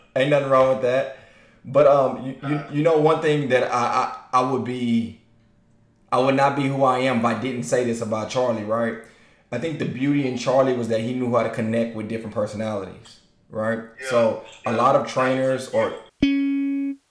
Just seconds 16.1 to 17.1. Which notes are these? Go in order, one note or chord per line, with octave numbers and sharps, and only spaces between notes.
C#4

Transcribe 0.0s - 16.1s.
Ain't nothing wrong with that. But um, you, you, you know one thing that I, I I would be, I would not be who I am if I didn't say this about Charlie, right? I think the beauty in Charlie was that he knew how to connect with different personalities, right? Yeah. So a lot of trainers or